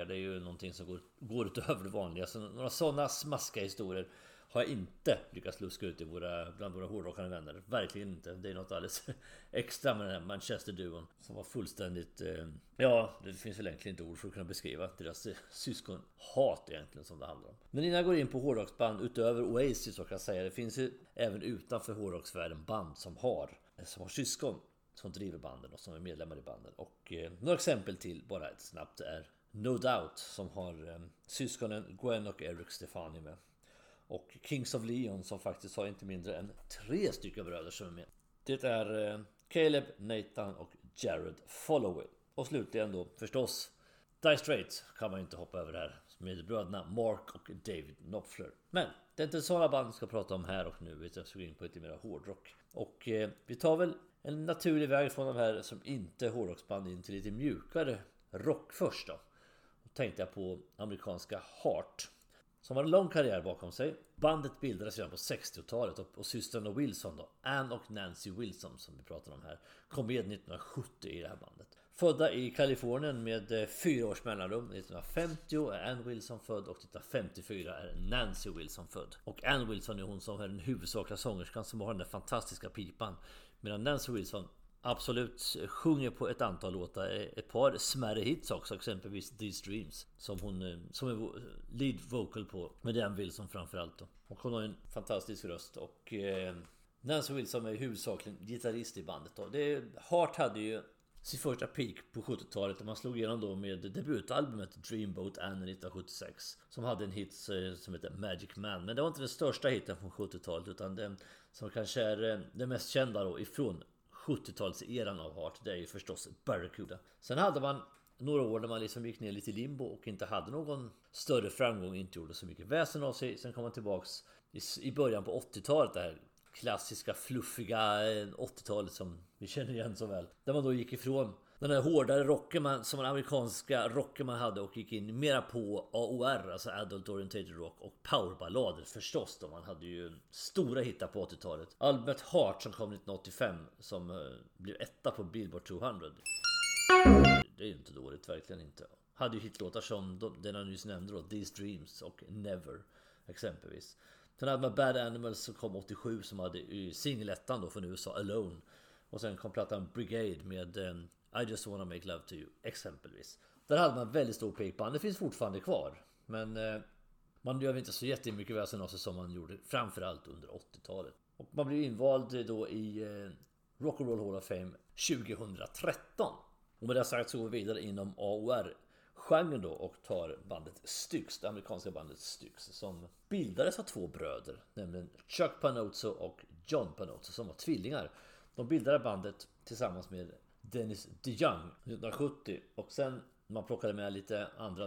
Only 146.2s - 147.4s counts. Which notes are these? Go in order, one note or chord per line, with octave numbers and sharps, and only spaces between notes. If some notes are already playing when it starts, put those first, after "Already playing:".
E7
F6
C#7
D7
F#4
C#2
F5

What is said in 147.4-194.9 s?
Det är ju inte dåligt, verkligen inte. Hade ju hitlåtar som den jag nyss nämnde då, These Dreams och Never exempelvis. Sen hade man Bad Animals som kom 87 som hade eh, singelettan då från USA, Alone. Och sen kom plattan Brigade med um, i just wanna make love to you exempelvis. Där hade man väldigt stor pipa. Det finns fortfarande kvar. Men eh, man gör inte så jättemycket väsen av sig som man gjorde framförallt under 80-talet. Och man blev invald då i eh, Rock'n'Roll Hall of Fame 2013. Och med det sagt så går vi vidare inom AOR genren då och tar bandet Styx, det amerikanska bandet Styx som bildades av två bröder, nämligen Chuck Panozzo och John Panozzo som var tvillingar. De bildade bandet tillsammans med Dennis DeYoung 1970 och sen man plockade med lite andra